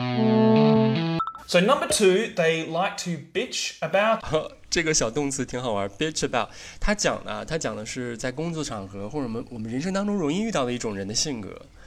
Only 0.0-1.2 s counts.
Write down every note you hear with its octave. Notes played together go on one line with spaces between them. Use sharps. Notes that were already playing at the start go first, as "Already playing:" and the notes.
Already playing: B2
A3
D3
C3
E3